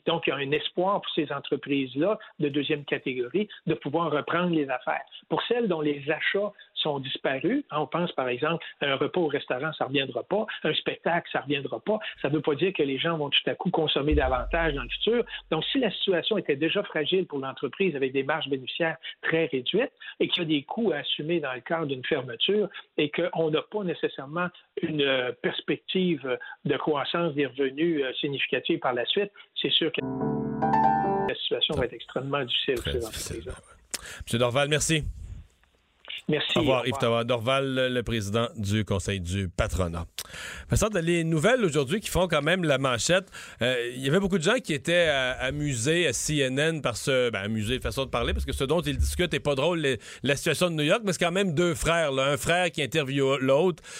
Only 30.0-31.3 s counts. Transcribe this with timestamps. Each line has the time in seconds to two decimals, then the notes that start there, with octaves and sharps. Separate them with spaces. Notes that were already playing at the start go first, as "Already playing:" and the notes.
Already playing: D2 C3 G3
30.21 D2
30.62 D2 G5
30.73 A5
30.84 G5
31.04 G3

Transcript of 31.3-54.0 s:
la situation va être extrêmement difficile pour ces entreprises-là. M. Dorval, merci. Merci. Au revoir, Yves Dorval, le président du Conseil du patronat. Ça, les nouvelles aujourd'hui qui font quand même la manchette. Euh, il y avait beaucoup de gens qui étaient euh, amusés à CNN par ce... Ben, amusés, façon de parler, parce que ce dont ils discutent n'est pas drôle, la situation de New York, mais c'est quand même deux frères. Un frère qui interviewe l'autre,